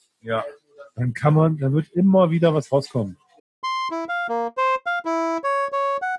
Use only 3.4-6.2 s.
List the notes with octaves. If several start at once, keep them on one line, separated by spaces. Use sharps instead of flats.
C6
E4
F5
A#3
C5
F5
E4
C#5
C#5
F#5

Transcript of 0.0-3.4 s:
Ja. dann kann man, dann wird immer wieder was rauskommen.